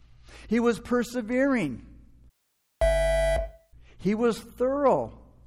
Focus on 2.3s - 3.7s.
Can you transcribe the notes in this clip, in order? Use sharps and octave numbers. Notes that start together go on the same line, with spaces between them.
G1 E5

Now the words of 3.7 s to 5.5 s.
he was thorough,